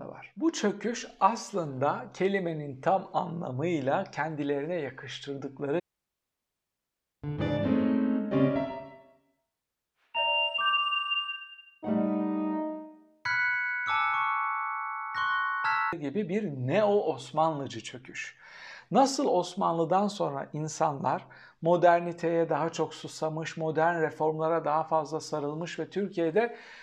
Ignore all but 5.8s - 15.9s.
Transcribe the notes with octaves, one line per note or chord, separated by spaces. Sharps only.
D3
G#2 C#3 E3 D4 A4 D5
G#3 A3 C4 C#4 D#4
C#3 C4 C#4 G4 D5 D#5
E5 A#5
D5 E5 A#5 F7
D6 G6
G3 A3 D#4 F#5
B5 F6 F#6 G#6 B6 C#7
G#5 A5 D6 E6 C#7
C#6
C6 C#6 F#6 A#6
A5 A#5 E6 F6 G#6 B6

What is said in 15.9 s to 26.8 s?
gibi bir neo-Osmanlıcı çöküş. Nasıl Osmanlı'dan sonra insanlar moderniteye daha çok susamış, modern reformlara daha fazla sarılmış ve Türkiye'de